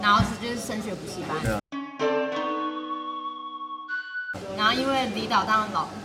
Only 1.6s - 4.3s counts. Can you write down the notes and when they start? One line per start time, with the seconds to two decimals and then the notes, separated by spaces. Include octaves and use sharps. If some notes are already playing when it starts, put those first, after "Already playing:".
1.72 C#4
1.99 C4 A4 D5
2.32 B3 D#4 C#6
3.88 F#6